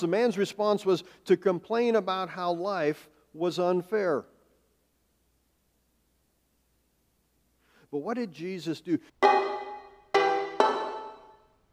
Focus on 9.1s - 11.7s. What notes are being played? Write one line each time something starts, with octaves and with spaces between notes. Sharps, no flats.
G4 D#5 G#5
E3 G4 B4
A4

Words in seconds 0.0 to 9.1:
The man's response was to complain about how life was unfair. But what did Jesus do?